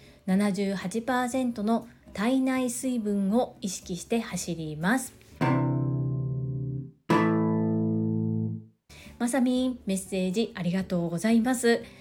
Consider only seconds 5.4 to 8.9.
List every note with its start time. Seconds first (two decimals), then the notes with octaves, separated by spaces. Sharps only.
5.41 D2 C3 E3
7.10 A2 E3 A3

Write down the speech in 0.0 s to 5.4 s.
78%の体内水分を意識して走ります。